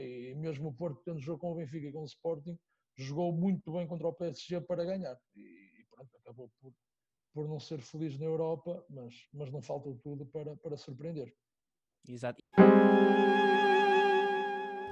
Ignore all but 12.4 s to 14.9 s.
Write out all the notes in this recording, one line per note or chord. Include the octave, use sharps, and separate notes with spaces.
G3 G#3 C4 G4 G#5